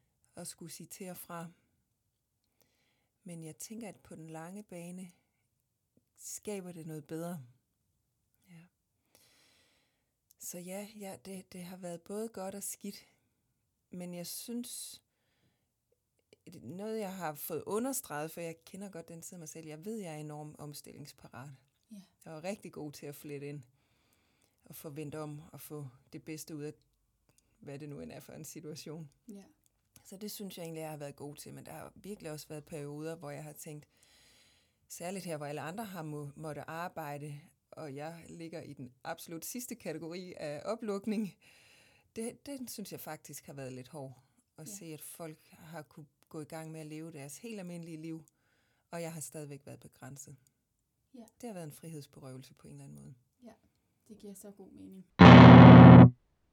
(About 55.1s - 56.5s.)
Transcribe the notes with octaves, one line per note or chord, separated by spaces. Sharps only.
F2 B2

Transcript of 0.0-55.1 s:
at skulle sige til og fra. Men jeg tænker, at på den lange bane skaber det noget bedre. Så ja, ja det, det har været både godt og skidt. Men jeg synes, noget jeg har fået understreget, for jeg kender godt den side af mig selv, jeg ved, jeg er enormt omstillingsparat. Ja. Jeg er rigtig god til at flette ind og få vendt om og få det bedste ud af, hvad det nu end er for en situation. Ja. Så det synes jeg egentlig, jeg har været god til, men der har virkelig også været perioder, hvor jeg har tænkt, særligt her, hvor alle andre har må, måtte arbejde, og jeg ligger i den absolut sidste kategori af oplukning, det, den synes jeg faktisk har været lidt hård. At Ja. se, at folk har kunne gå i gang med at leve deres helt almindelige liv, og jeg har stadigvæk været begrænset. Ja. Det har været en frihedsberøvelse på en eller anden måde. Ja. Det giver så god mening.